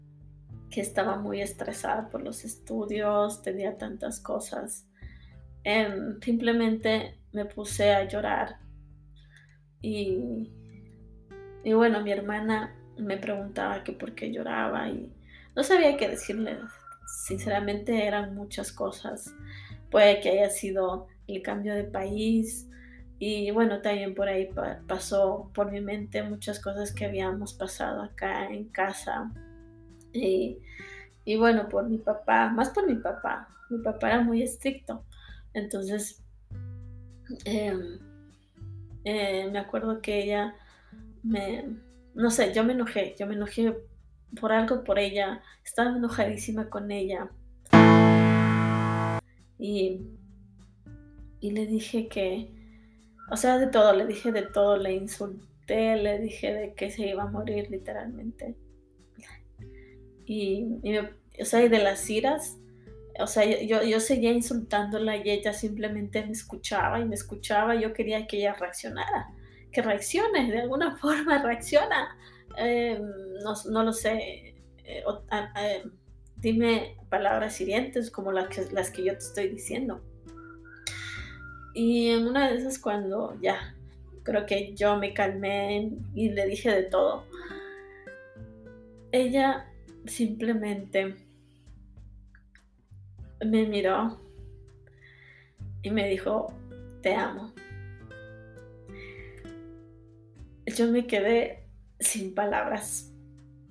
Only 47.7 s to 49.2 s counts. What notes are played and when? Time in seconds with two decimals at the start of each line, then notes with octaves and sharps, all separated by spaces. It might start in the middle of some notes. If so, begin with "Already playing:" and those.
47.73 A2 E3 A3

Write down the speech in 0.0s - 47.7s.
que estaba muy estresada por los estudios, tenía tantas cosas, em, simplemente me puse a llorar y, y bueno, mi hermana me preguntaba que por qué lloraba y no sabía qué decirle. Sinceramente eran muchas cosas. Puede que haya sido el cambio de país, y bueno, también por ahí pasó por mi mente muchas cosas que habíamos pasado acá en casa. Y, bueno, por mi papá, más por mi papá. Mi papá era muy estricto. Entonces, em, eh, me acuerdo que ella me, no sé, yo me enojé, yo me enojé por algo por ella, estaba enojadísima con ella